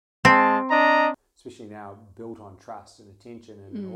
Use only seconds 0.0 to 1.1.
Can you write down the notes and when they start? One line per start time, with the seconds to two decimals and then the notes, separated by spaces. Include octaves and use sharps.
0.25 G#3 C4 A5
0.70 D4 D#5 A#5